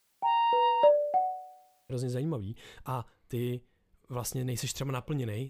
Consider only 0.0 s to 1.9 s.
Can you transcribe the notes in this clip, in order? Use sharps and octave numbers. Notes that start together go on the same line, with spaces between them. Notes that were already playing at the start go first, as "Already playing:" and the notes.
G5 A#5
B4
D5
F#5